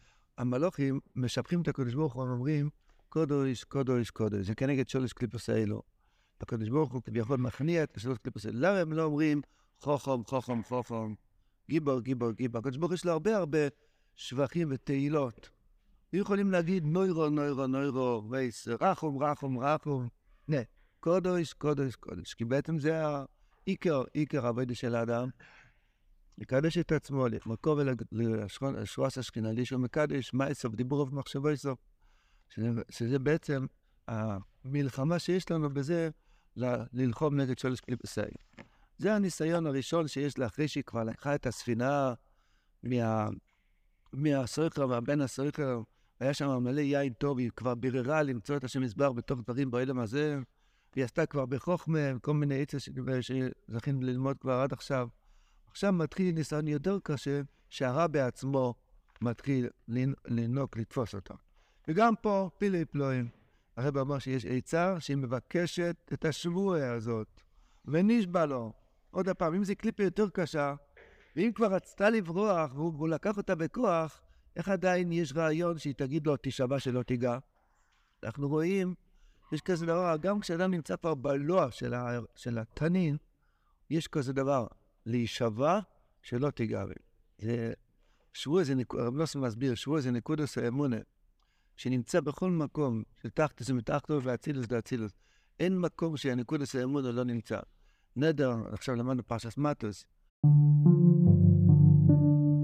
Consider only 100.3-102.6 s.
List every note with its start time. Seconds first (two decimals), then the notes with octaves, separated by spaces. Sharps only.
100.44 D3
100.86 F3
101.27 G2
101.69 D3
102.09 D4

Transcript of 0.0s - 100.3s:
שהמלוכים משבחים את הקדוש ברוך הוא, אומרים, קודש, קודש, קודש. זה כנגד שולש קליפוס האלו. הקדוש ברוך הוא כביכול מכניע את השלוש קליפוס האלו. למה הם לא אומרים חוכם, חוכם, חוכם, גיבור, גיבור, גיבור? הקדוש ברוך יש לו הרבה הרבה שבחים ותהילות. יכולים להגיד נוירו, נוירו, נוירו, וייס, רחום, רחום, רחום. נה, קודש, קודש, קודש. כי בעצם זה העיקר, עיקר העבודה של האדם. לקדש את עצמו, להתמקור ולשרוס אשכנזי שהוא מקדש, מה יסוף, דיבור רב מחשבו יסוף. שזה, שזה בעצם המלחמה שיש לנו בזה ל- ללחום נגד שולש קליפסי. זה הניסיון הראשון שיש לה אחרי שהיא כבר לקחה את הספינה מה, מהסויכר, מהבן הסויכר, היה שם מלא יין טוב, היא כבר ביררה למצוא את השם מזבר בתוך דברים באילם הזה. היא עשתה כבר בחוכמה, כל מיני עצה שזכינו ללמוד כבר עד עכשיו. עכשיו מתחיל ניסיון יותר קשה, שהרע בעצמו מתחיל לנוק, לתפוס אותה. וגם פה פילי פלואים. הרב אמר שיש עצה שהיא מבקשת את השבועה הזאת, ונשבע לו. עוד פעם, אם זו קליפה יותר קשה, ואם כבר רצתה לברוח והוא לקח אותה בכוח, איך עדיין יש רעיון שהיא תגיד לו, תישבע שלא תיגע? אנחנו רואים, יש כזה דבר, גם כשאדם נמצא כבר בלוע של, ה, של התנין, יש כזה דבר, להישבע שלא תיגע. זה, שבוע זה נקודה, רב נוסף מסביר, שבוע זה נקודוס האמונה, שנמצא בכל מקום, של תחתוס ומתחתו ואצילוס דאצילוס. אין מקום שהנקודוס האמונה לא נמצא. נדר, עכשיו למדנו פרשת מטוס,